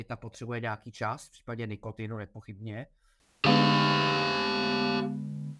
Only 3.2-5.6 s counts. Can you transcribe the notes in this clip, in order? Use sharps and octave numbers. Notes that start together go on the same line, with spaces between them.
D3 G#3 B3 G4 F5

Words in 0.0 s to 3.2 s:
ta potřebuje nějaký čas, v případě nikotinu nepochybně,